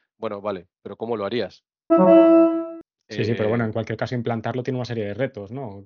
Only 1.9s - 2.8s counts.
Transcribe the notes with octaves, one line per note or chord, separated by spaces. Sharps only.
E4
F#3
E4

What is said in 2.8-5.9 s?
Sí, sí, pero bueno, en eh, cualquier caso implantarlo tiene una serie de retos, ¿no?